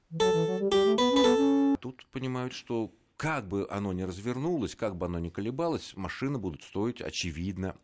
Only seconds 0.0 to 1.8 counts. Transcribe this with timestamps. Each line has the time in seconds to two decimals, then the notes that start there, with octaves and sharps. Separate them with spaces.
0.11 E3
0.19 F#3 A4
0.32 E3
0.46 F#3
0.59 G3
0.72 G3 G4
0.85 A3
0.98 B3 B4
1.11 C#4
1.16 B4
1.24 B3 A4
1.37 C#4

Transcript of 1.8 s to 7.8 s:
тут понимают, что как бы оно ни развернулось, как бы оно ни колебалось, машины будут стоить, очевидно,